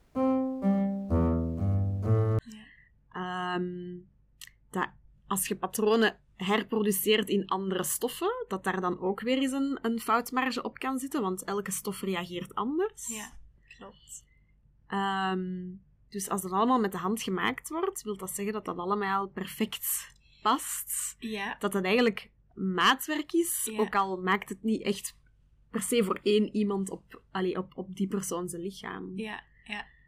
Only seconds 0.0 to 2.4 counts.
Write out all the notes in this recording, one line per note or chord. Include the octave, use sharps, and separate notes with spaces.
C4
G3
E2
G2
A2